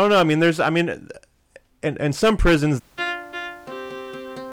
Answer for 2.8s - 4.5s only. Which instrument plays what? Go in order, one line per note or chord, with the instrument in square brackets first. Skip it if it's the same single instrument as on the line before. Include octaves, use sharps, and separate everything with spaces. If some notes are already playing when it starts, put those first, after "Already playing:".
[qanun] D4 [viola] F4
[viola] F4
[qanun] C4 [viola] G4
[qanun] C4
C4
C4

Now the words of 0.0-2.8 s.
don't know. I mean, there's. I mean and and some prisons